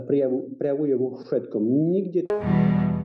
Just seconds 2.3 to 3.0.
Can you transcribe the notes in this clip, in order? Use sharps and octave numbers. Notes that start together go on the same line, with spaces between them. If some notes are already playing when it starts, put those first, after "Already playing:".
Already playing: G#3
E2 B2 G3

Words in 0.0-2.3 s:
prejavuje vo všetkom. Nikde